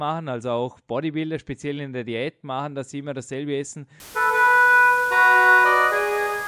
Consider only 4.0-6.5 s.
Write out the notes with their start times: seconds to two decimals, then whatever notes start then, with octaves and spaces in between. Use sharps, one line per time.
4.15 A4 B4
4.34 B4
5.11 F#4 B4 A#5
5.65 D5 D#5
5.91 G#4